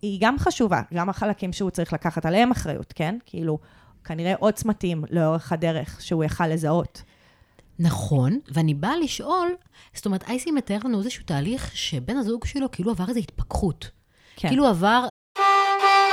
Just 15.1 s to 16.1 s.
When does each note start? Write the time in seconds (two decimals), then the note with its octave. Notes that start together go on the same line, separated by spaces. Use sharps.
15.38 G4
15.82 G4